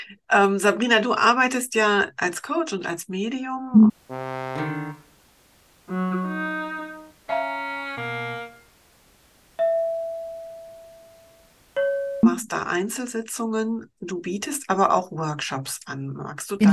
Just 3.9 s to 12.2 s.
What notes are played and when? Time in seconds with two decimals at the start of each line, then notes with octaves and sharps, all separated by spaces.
4.10 C3
4.55 D3 D#3
5.89 F#3
6.27 D#4
7.29 C#4 E5 F5 G#5 A#5
7.97 B2 A#3
9.59 E5
11.77 C#5